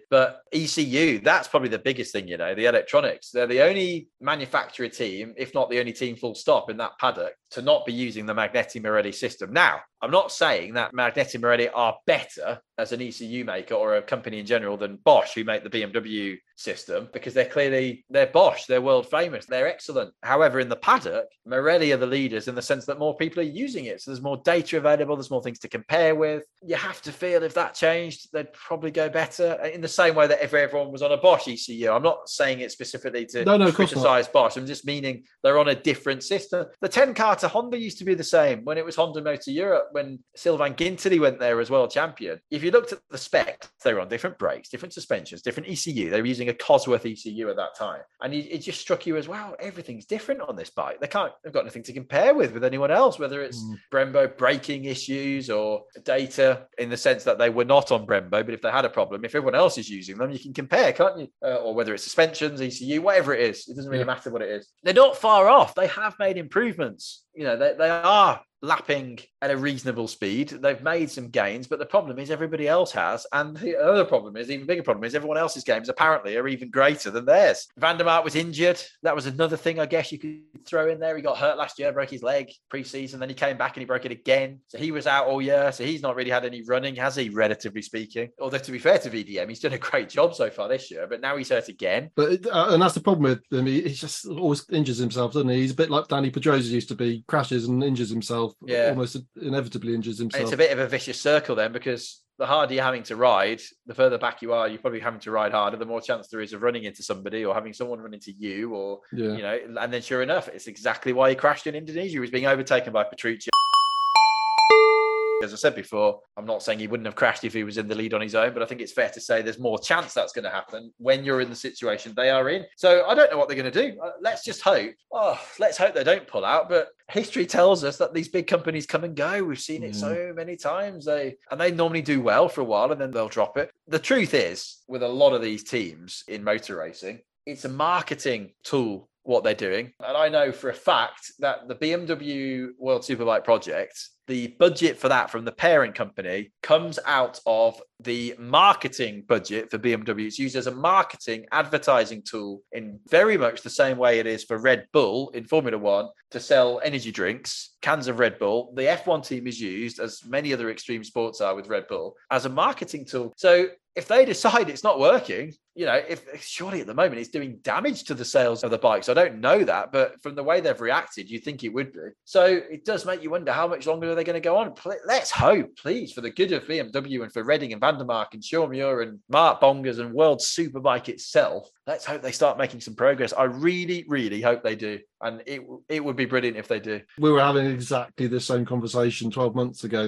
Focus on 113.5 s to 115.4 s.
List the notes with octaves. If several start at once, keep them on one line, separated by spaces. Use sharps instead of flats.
C#6
C#6
A5
A5
A4